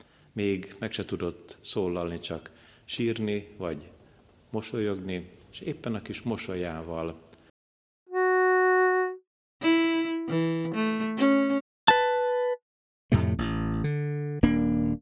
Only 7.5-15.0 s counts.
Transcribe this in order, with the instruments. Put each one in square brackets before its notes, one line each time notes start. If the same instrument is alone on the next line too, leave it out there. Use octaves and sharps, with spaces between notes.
[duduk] F#4
[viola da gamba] E4
E3
A3
C#4
[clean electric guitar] B4 A5
[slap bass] F2 A2 C3 A3
A1
D3
D#1 A#3 D4